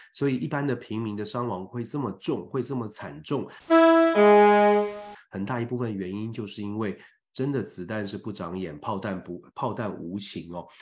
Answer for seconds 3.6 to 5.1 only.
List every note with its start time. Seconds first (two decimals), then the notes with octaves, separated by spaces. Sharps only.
3.70 E4
4.15 G#3